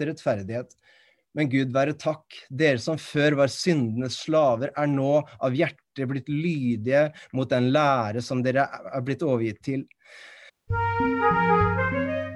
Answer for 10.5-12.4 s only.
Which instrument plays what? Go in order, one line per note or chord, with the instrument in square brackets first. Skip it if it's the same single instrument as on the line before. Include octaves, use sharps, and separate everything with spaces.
[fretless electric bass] G2 [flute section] A#4
[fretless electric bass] C4
[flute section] G#4
[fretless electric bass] F3 [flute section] A#4
[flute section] G#4
[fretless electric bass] G2 [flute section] A#4
[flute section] C5
[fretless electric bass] C4 [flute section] C#5
[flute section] D#5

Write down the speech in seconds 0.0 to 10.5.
til rettferdighet. Men Gud være takk, dere som før var syndenes slaver, er nå av hjertet blitt lydige mot den lære som dere er blitt overgitt til.